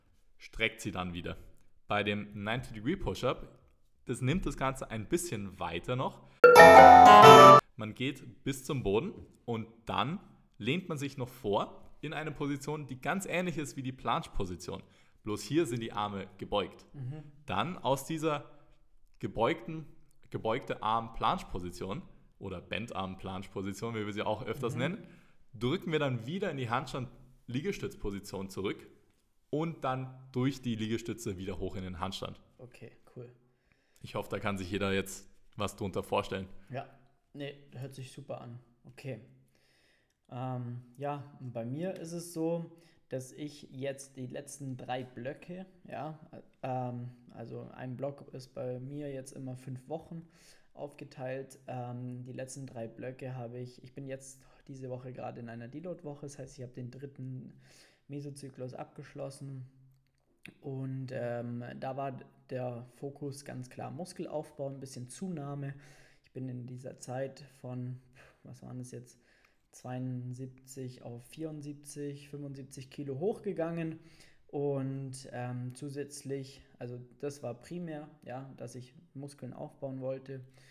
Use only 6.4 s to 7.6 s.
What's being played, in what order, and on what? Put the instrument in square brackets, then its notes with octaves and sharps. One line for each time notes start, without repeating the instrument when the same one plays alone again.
[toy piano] B4
[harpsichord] F2 A4 [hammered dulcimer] D#5 [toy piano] E5 G#5 A#5
[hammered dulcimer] E4 D#5 F#5 [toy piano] C5 G5 A5
[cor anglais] G#3 [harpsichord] C#4 [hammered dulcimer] E5
[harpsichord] C3 F#3 A3 [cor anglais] A4 [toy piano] F5 B5
[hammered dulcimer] E4 [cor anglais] D5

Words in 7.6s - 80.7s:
Man geht bis zum Boden und dann lehnt man sich noch vor in eine Position, die ganz ähnlich ist wie die Planche-Position. Bloß hier sind die Arme gebeugt. Mhm. Dann aus dieser gebeugten, gebeugte Arm-Planche-Position oder Bendarm-Planche-Position, wie wir sie auch öfters mhm. nennen, drücken wir dann wieder in die Handstand-Liegestützposition zurück und dann durch die Liegestütze wieder hoch in den Handstand. Okay, cool. Ich hoffe, da kann sich jeder jetzt was drunter vorstellen. Ja, nee, hört sich super an. Okay. Ähm, ja, bei mir ist es so, dass ich jetzt die letzten drei Blöcke, ja, ähm, also ein Block ist bei mir jetzt immer fünf Wochen aufgeteilt. Ähm, die letzten drei Blöcke habe ich, ich bin jetzt diese Woche gerade in einer Deload-Woche, das heißt, ich habe den dritten Mesozyklus abgeschlossen. Und ähm, da war der Fokus ganz klar Muskelaufbau, ein bisschen Zunahme. Ich bin in dieser Zeit von, was waren es jetzt, 72 auf 74, 75 Kilo hochgegangen. Und ähm, zusätzlich, also das war primär, ja, dass ich Muskeln aufbauen wollte,